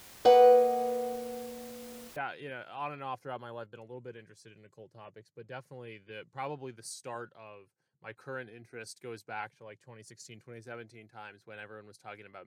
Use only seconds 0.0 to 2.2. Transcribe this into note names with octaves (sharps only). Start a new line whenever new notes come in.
A#3 B4 D#5 F#5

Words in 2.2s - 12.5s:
you know on and off throughout my life been a little bit interested in occult topics, but definitely the probably the start of my current interest goes back to like 2016, 2017 times when everyone was talking about